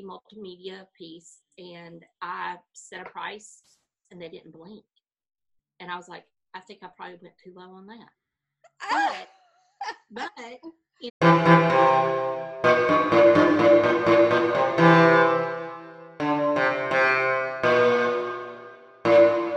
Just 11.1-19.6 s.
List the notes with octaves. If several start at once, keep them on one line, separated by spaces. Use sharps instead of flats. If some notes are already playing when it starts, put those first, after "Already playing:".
C3 E3
C3 E3
C3
A#2
G2
A2
G2
A2
A#2
A2
A#2
C3
C3 E3
D3
C3
C3
A#2
A2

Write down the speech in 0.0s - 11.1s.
multimedia piece, and I set a price and they didn't blink. And I was like, I think I probably went too low on that. But but you